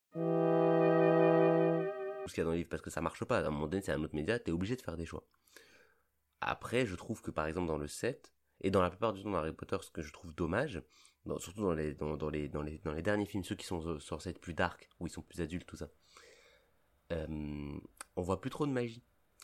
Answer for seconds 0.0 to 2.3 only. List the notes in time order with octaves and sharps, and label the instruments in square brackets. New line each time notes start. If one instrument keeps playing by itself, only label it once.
[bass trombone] E3 [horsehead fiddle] G4 D#5